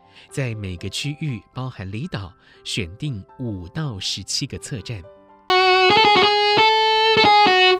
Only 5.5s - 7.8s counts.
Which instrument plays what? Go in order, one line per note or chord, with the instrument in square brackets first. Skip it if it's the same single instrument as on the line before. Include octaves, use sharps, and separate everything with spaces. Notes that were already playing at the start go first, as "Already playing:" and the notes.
Already playing: [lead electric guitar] F#4
G#4
A4
G#4
F#4
G#4
A4
A4
G#4
F#4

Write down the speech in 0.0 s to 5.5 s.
在每个区域，包含离岛，选定五到十七个测站。